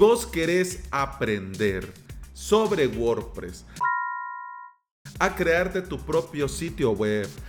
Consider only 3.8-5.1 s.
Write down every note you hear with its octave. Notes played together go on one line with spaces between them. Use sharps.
B5 C6 F6 A#6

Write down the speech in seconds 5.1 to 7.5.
a crearte tu propio sitio web,